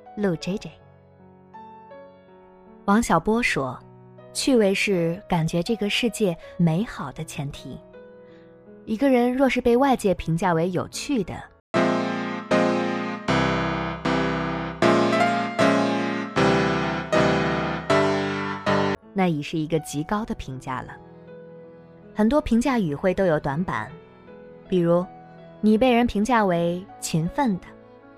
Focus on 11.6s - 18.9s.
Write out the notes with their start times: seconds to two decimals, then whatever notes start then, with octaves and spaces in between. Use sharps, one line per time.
11.74 A#2 F3 G#3 C4 E5
12.51 A#2 F3 G#3 C4 D#5
13.28 C2 C3 E3
14.05 C2 C3 E3
14.82 A#2 F3 G#3 C#4 E5
15.13 E5
15.20 F5
15.59 A#2 F3 G#3 C#4 E5
16.36 D2 C3 E3 G3
17.12 D2 C3 E3 G3 D#5
17.90 G2 D3 G3 E5
18.66 G2 D3 G3 D#5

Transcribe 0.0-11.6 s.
陆 J J。王小波说：“趣味是感觉这个世界美好的前提。一个人若是被外界评价为有趣的，